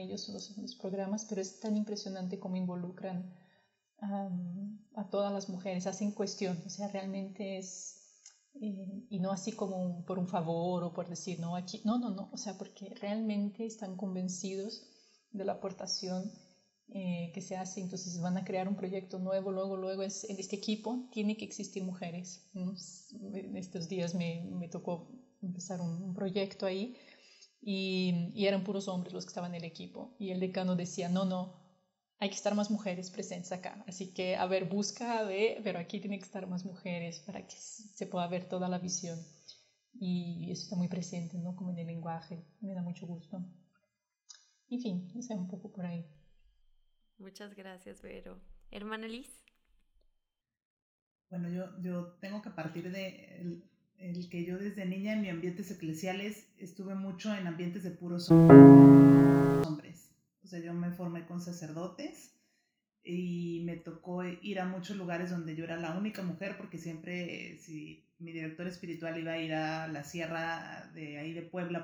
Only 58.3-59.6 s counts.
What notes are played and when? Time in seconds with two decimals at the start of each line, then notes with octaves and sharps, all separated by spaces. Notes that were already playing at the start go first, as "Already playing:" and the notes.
Already playing: E3
58.49 C#3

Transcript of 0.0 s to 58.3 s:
ellos los, los programas, pero es tan impresionante cómo involucran a todas las mujeres, hacen cuestión, o sea, realmente es, eh, y no así como por un favor o por decir, no, aquí, no, no, no, o sea, porque realmente están convencidos de la aportación eh, que se hace, entonces van a crear un proyecto nuevo, luego, luego es, en este equipo tiene que existir mujeres. En estos días me, me tocó empezar un, proyecto ahí y, y, eran puros hombres los que estaban en el equipo. Y el decano decía, no, no, hay que estar más mujeres presentes acá. Así que, a ver, busca, ve, pero aquí tiene que estar más mujeres para que se pueda ver toda la visión. Y eso está muy presente, ¿no? Como en el lenguaje. Me da mucho gusto. En fin, o sea, un poco por ahí. Muchas gracias, Vero. Hermana Liz. Bueno, yo, yo tengo que partir de el que yo desde niña en mis ambientes eclesiales estuve mucho en ambientes de puros